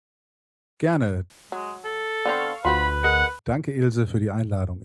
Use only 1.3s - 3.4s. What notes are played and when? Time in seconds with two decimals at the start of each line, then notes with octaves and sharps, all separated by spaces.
1.52 F#3 G#3
1.85 A4
2.25 D3 B3 C4 F5 C#6
2.65 D2 F4 F#4 B4 C5 B5
3.04 G#4 A#4 D#5 F#5